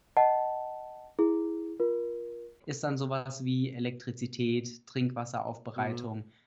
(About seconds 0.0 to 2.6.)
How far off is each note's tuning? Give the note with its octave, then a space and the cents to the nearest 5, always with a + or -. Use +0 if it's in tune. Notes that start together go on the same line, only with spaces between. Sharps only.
D#5 +0 F#5 +20 A5 +0
E4 +0 G#4 +0
F4 +0 A#4 +25